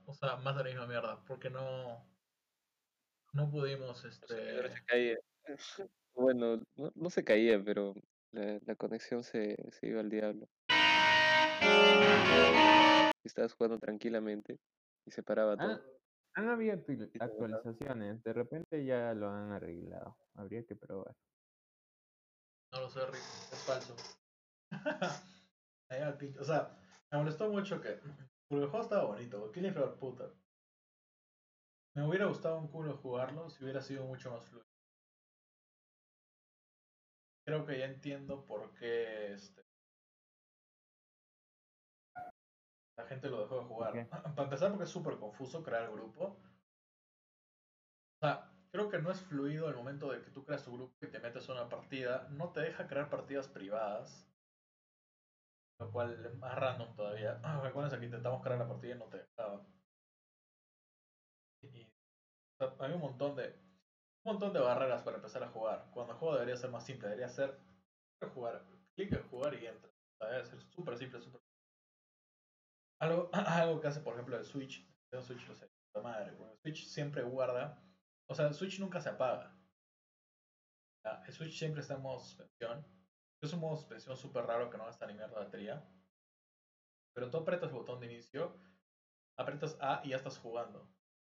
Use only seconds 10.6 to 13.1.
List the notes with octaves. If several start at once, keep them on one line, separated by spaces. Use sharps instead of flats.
D#4 B4
F#3 G#3 D4 F5
F2 A2
E2 E3 C#4 F4
A2 B3 D#4 A5 A#5
F#3 D5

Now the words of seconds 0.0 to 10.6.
O sea, más de la misma mierda. Porque no. No pudimos, este. se caían. Bueno, no, no se caía, pero la, la conexión se, se iba al diablo.